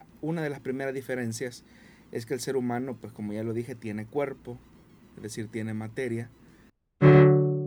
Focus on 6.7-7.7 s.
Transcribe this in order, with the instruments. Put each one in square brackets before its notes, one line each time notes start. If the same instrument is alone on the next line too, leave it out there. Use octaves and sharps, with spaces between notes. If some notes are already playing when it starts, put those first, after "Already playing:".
[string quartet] D3 F#3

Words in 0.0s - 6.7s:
una de las primeras diferencias es que el ser humano, pues como ya lo dije, tiene cuerpo, es decir, tiene materia,